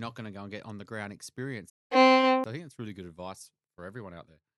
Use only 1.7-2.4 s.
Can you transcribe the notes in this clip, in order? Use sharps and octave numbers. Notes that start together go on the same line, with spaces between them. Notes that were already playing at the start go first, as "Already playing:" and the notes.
C4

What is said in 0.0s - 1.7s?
not going to go and get on the ground experience.